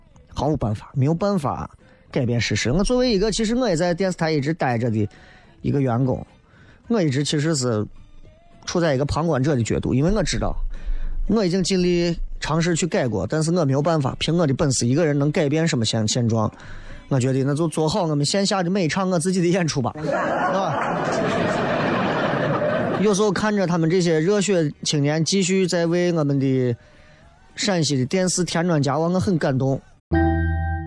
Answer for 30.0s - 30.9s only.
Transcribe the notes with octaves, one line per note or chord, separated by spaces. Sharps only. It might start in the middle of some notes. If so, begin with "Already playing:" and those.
E2 D#3 E4 G5 G6 A#6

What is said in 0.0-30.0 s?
毫无办法，没有办法改变事实。我作为一个，其实我也在电视台一直待着的一个员工，我一直其实是。处在一个旁观者的角度，因为我知道，我已经尽力尝试去改过，但是我没有办法凭我的本事一个人能改变什么现现状。我觉得那就做好我们线下的每一场我自己的演出吧，是吧？有时候看着他们这些热血青年继续在为我们的陕西的电视添砖加瓦，我很感动